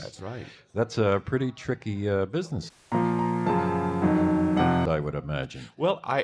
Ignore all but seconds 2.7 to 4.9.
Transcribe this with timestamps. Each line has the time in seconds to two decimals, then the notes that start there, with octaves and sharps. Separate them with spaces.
2.92 A#2 F3 A#5
3.19 A#5
3.46 F#2 C#3 F3 A5
4.02 F2 D#3 F#3
4.57 F2 C3 F3 F#5